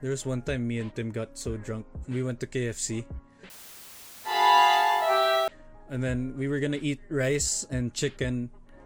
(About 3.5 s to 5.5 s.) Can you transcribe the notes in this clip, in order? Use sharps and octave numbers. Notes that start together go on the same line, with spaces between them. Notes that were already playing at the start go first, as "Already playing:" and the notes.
F#4 G#4 F5 A5 B5
G4 E5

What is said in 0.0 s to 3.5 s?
There was one time me and Tim got so drunk. We went to KFC.